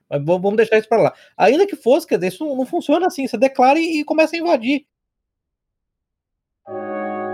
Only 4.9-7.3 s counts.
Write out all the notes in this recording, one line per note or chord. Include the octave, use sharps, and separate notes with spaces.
G#2 D4 F#4 C#5 D#5 G5